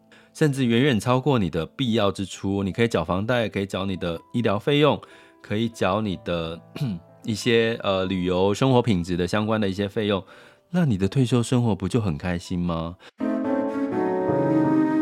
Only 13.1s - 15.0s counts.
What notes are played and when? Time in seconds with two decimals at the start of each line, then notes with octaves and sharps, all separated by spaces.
13.20 A3 C4 D#4
13.44 A3 C4 C#4
13.68 C#4
13.92 F#3 A3 D#4
14.28 C#3 E3
14.64 C3 D#3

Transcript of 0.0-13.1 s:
甚至远远超过你的必要支出，你可以缴房贷，可以缴你的医疗费用，可以缴你的一些呃旅游生活品质的相关的一些费用，那你的退休生活不就很开心吗？